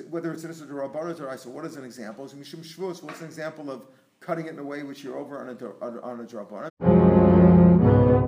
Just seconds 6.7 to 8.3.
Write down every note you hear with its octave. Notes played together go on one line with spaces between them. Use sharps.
C2 F#2 F3 F#3 G#3
C#2 G#2 B2 B3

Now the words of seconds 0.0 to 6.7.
whether it's in a Rabbanah or a dry, So what is an example? So Mishum Shvus, what's an example of cutting it in a way which you're over on a on a